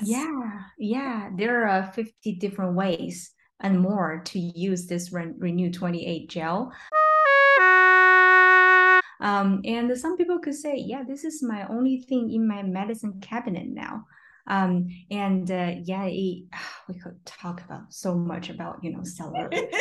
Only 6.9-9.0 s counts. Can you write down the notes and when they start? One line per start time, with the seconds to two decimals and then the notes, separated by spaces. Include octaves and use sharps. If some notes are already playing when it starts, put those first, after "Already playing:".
6.93 D#5
7.26 C#5
7.58 F#4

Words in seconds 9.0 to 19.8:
Um, and some people could say, yeah, this is my only thing in my medicine cabinet now. Um, and uh, yeah, it, we could talk about so much about, you know, cellular